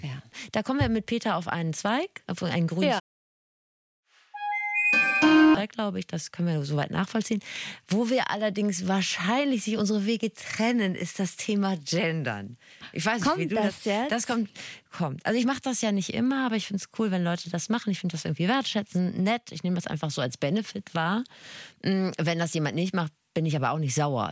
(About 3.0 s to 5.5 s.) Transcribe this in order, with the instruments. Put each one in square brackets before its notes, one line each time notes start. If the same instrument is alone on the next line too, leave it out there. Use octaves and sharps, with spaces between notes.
[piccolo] G#5
C7
D#7
[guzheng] D5 G5
[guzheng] D#4 F4 [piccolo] G6